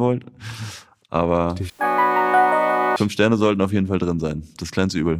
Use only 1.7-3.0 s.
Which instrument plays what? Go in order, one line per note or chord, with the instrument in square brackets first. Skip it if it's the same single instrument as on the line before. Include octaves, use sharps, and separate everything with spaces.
[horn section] F#3 B3 D4 F#4 [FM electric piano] G#5
[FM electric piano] B5
A#5
F#5
D#5
F#5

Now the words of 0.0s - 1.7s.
wollt. Aber Richtig.